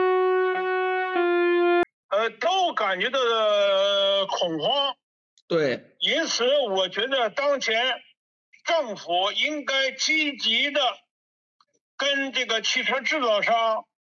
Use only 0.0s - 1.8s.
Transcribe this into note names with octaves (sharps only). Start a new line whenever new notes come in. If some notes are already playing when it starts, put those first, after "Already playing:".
Already playing: F#4
F#4
F4